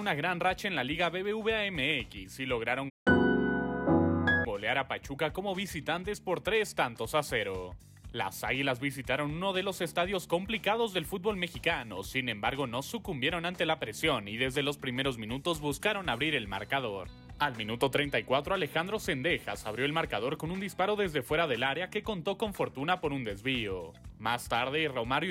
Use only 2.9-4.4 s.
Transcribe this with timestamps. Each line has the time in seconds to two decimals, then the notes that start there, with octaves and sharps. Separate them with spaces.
3.07 C#2 C#3 F#3 B3 F#6
3.87 F#2 E3 B3
4.27 G#6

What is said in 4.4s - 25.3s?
golear a Pachuca como visitantes por tres tantos a cero. Las Águilas visitaron uno de los estadios complicados del fútbol mexicano, sin embargo no sucumbieron ante la presión y desde los primeros minutos buscaron abrir el marcador. Al minuto 34 Alejandro Sendejas abrió el marcador con un disparo desde fuera del área que contó con fortuna por un desvío. Más tarde Romario